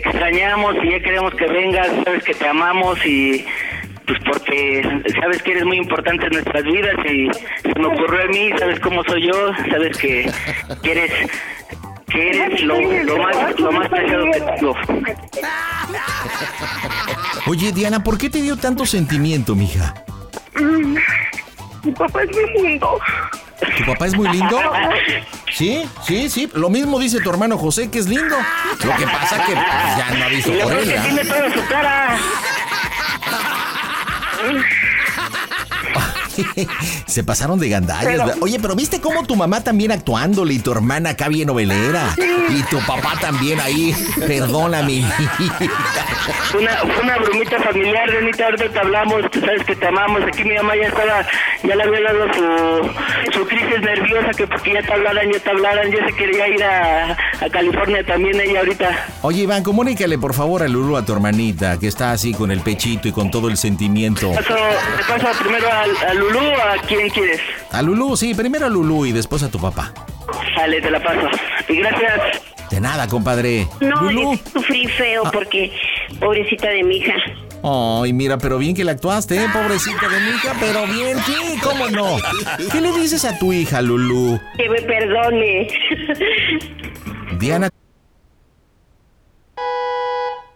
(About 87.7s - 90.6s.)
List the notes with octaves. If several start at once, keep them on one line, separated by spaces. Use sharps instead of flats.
B4 G#5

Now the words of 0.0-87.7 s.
extrañamos y ya queremos que vengas, sabes que te amamos y pues porque sabes que eres muy importante en nuestras vidas y se me ocurrió a mí, sabes cómo soy yo, sabes que, que eres que eres lo, lo más lo más preciado que tengo. Oye, Diana, ¿por qué te dio tanto sentimiento, mija? Mm, Mi papá es muy lindo. ¿Tu papá es muy lindo? Sí, sí, sí. Lo mismo dice tu hermano José, que es lindo. Lo que pasa que pues, ya no ha visto Y lo por él. ¿verdad? tiene toda su cara. Se pasaron de gandallas. Oye, pero ¿viste cómo tu mamá también actuándole y tu hermana acá bien novelera? Y tu papá también ahí. Perdóname. Fue una, fue una bromita familiar, Renita, ahorita te hablamos, tú sabes que te amamos. Aquí mi mamá ya estaba, ya le había dado su, su crisis nerviosa, que porque ya te hablaran, ya te hablaran, ya se quería ir a, a California también ella ahorita. Oye, Iván, comunícale por favor a Lulu, a tu hermanita, que está así con el pechito y con todo el sentimiento. Paso, te paso primero a, a Lulú o a quién quieres. A Lulu, sí, primero a Lulu y después a tu papá. Sale, te la paso. Y gracias. De nada, compadre. No, Lulú. yo sufrí feo porque pobrecita de mi hija. Ay, mira, pero bien que la actuaste, ¿eh? pobrecita de mi hija, pero bien, sí, ¿cómo no? ¿Qué le dices a tu hija, Lulu? Que me perdone. Diana,